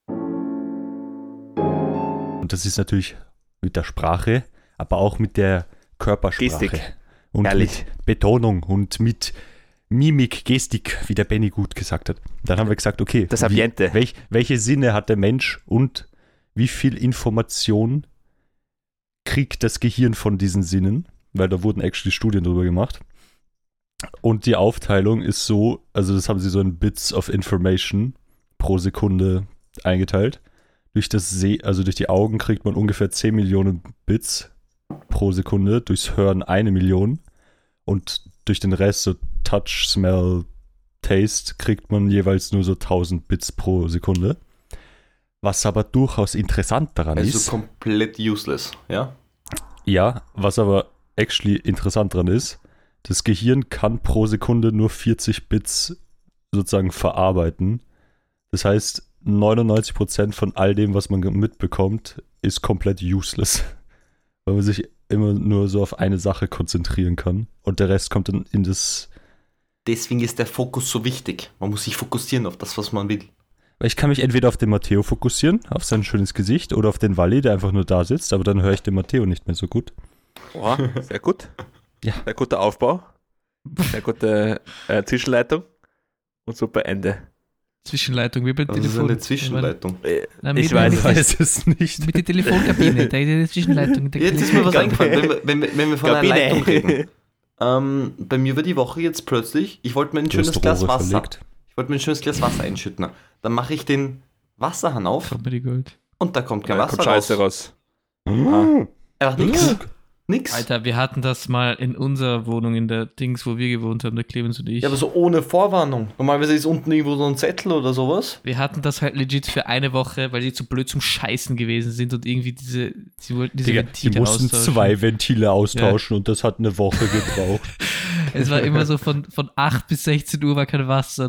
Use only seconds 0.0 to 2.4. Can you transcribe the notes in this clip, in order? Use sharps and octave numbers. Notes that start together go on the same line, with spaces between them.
A2 F3 A3 C#4
F#2 D#3 G#3 C4 G#5
A5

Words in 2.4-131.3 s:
Und das ist natürlich mit der Sprache, aber auch mit der Körpersprache. Gestik. Und Ehrlich. mit Betonung und mit Mimik, Gestik, wie der Benny gut gesagt hat. Dann haben wir gesagt, okay, Das wie, welch, welche Sinne hat der Mensch und wie viel Information kriegt das Gehirn von diesen Sinnen? Weil da wurden actually Studien drüber gemacht. Und die Aufteilung ist so, also das haben sie so in Bits of Information pro Sekunde eingeteilt. Durch das See, also durch die Augen kriegt man ungefähr 10 Millionen Bits pro Sekunde, durchs Hören eine Million und durch den Rest, so Touch, Smell, Taste, kriegt man jeweils nur so 1000 Bits pro Sekunde. Was aber durchaus interessant daran Also ist, komplett useless, ja? Ja, was aber actually interessant daran ist, das Gehirn kann pro Sekunde nur 40 Bits sozusagen verarbeiten. Das heißt, 99% von all dem, was man mitbekommt, ist komplett useless. Weil man sich immer nur so auf eine Sache konzentrieren kann. Und der Rest kommt dann in das. Deswegen ist der Fokus so wichtig. Man muss sich fokussieren auf das, was man will. Weil ich kann mich entweder auf den Matteo fokussieren, auf sein schönes Gesicht, oder auf den Wally, der einfach nur da sitzt, aber dann höre ich den Matteo nicht mehr so gut. Boah, sehr gut. Ja. Sehr guter Aufbau. Sehr gute äh, Zwischenleitung. Und super Ende. Zwischenleitung, wie beim Das ist Telefon. eine Zwischenleitung. Äh, Nein, Ich mit- weiß weiß es nicht. Mit der Telefonkabine, da ist eine Zwischenleitung. der Jetzt ist mir was eingefallen, wenn wir, wenn, wenn wir von einer Kabine. Leitung reden. Ähm, bei mir war die Woche jetzt plötzlich, ich wollte mir ein Du schönes Glas Wasser. verlegt. Ich wollte mir ein schönes Glas Wasser einschütten. Dann mache ich den Wasserhahn auf und da kommt kein da Wasser kommt Scheiße raus. raus. Einfach nix. Nix. Alter, wir hatten das mal in unserer Wohnung, in der Dings, wo wir gewohnt haben, der Clemens und ich. Ja, aber so ohne Vorwarnung. Normalerweise ist unten irgendwo so ein Zettel oder sowas. wir hatten das halt legit für eine Woche, weil die zu blöd zum Scheißen gewesen sind und irgendwie diese, sie wollten diese Digga, die Ventile mussten austauschen. zwei Ventile austauschen und das hat eine Woche gebraucht. Es war immer so von, von 8 bis 16 Uhr war kein Wasser.